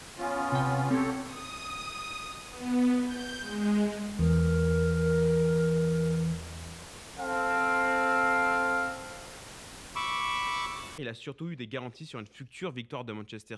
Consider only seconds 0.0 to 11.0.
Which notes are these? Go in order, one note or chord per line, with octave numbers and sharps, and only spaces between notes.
B3 C#4 F4
C3 G5
C4 G4 A4 C#5
D#6
B3
G6
G#3
E2 E3 A#4
C4 A4 F5
B5 C#6 D6 E6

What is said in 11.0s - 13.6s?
il a surtout eu des garanties sur une future victoire de Manchester